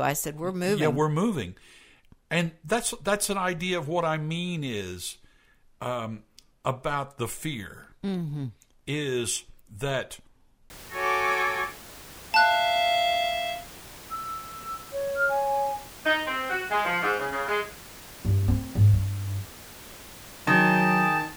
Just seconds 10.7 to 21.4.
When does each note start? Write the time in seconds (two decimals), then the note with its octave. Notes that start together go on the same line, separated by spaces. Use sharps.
10.93 F#4 A4 C#5 G#5 D6
12.34 E5 F5 A5 F#6
14.11 E6
14.93 C#5
15.16 F6
15.29 G#5
16.06 D#4
16.27 C4
16.50 F#4
16.70 G#3
16.84 F3
17.03 G#2
17.19 C#3
17.32 C#3
17.48 G#3
18.25 G2
18.48 C4
18.75 G#2
18.93 G2
20.47 D#3 F#3 G#4 D#5 G5 A5